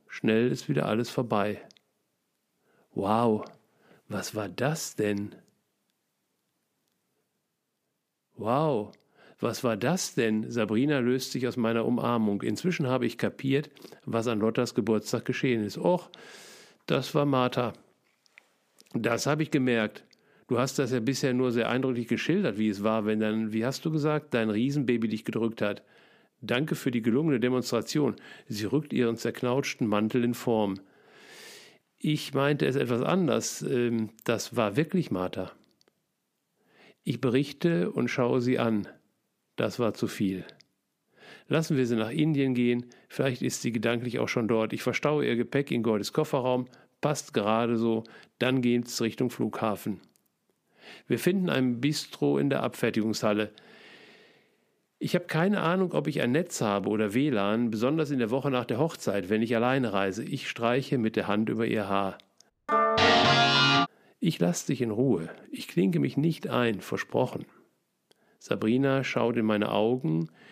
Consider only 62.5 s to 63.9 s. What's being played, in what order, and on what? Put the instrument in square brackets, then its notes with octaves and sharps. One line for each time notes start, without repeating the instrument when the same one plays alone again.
[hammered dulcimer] A3 D4
[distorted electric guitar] F#2 [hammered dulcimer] D#3 A#3 A#5
[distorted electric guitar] C#3 G#4 [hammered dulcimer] F4 A#4
[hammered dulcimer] B4 A#5 D6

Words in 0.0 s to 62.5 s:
Schnell ist wieder alles vorbei. Wow, was war das denn? Wow, was war das denn? Sabrina löst sich aus meiner Umarmung. Inzwischen habe ich kapiert, was an Lottas Geburtstag geschehen ist. Och, das war Martha. Das habe ich gemerkt. Du hast das ja bisher nur sehr eindrücklich geschildert, wie es war, wenn dann, wie hast du gesagt, dein Riesenbaby dich gedrückt hat. Danke für die gelungene Demonstration. Sie rückt ihren zerknautschten Mantel in Form. Ich meinte es etwas anders. Ähm, das war wirklich Martha. Ich berichte und schaue sie an. Das war zu viel. Lassen wir sie nach Indien gehen, vielleicht ist sie gedanklich auch schon dort. Ich verstaue ihr Gepäck in Gordis Kofferraum, passt gerade so, dann geht's Richtung Flughafen. Wir finden ein Bistro in der Abfertigungshalle. Ich habe keine Ahnung, ob ich ein Netz habe oder WLAN, besonders in der Woche nach der Hochzeit, wenn ich alleine reise. Ich streiche mit der Hand über ihr Haar.